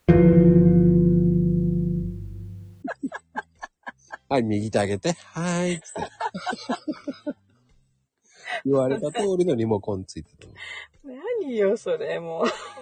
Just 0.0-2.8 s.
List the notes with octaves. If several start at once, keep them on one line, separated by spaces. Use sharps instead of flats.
G1 D2 E3 F3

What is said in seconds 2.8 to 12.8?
はい、右手上げて、はーい、つって。言われた通りのリモコンついてたの。何よ、それ、もう。